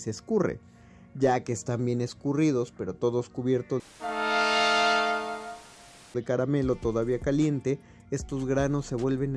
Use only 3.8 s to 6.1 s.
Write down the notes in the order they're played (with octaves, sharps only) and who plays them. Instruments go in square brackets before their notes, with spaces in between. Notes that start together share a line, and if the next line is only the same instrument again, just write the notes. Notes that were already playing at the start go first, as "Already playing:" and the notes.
[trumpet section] A3 D#4 F5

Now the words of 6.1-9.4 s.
de caramelo todavía caliente, estos granos se vuelven